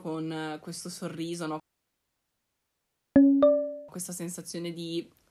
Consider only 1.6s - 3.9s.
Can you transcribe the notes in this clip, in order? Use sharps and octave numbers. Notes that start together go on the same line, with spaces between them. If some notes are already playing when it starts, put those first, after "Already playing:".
C#4
D5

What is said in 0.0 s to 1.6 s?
con questo sorriso, no?